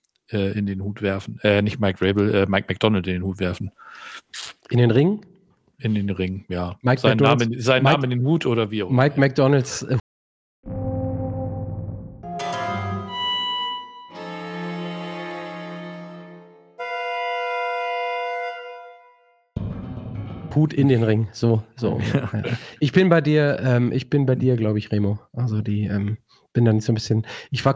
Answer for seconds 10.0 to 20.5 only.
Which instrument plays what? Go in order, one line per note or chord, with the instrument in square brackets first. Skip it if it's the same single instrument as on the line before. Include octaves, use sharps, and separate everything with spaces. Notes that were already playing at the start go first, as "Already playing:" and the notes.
[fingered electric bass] D#1 A1 G2 [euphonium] C4
[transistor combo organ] F3 G#4 [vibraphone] F5
[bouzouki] D4 E4 G4 [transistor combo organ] A5 D#6
[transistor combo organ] A2 E5 [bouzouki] E4 F4 C5
[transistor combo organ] G2 F#3 G3 [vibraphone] D#6
[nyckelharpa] B5
[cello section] F3 [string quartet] C#4 [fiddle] D#4 A4
[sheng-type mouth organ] B4 F5
[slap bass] F#2 F3
F#3 G#3 C4
B2
G#2
A1 G#2 B2 C#4
F2 D#3 A#3